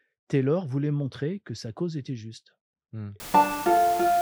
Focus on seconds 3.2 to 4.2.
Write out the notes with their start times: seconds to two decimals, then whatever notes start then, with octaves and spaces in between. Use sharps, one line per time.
3.34 D4 A5
3.66 F4 A4
3.99 F4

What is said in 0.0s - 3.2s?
Taylor voulait montrer que sa cause était juste.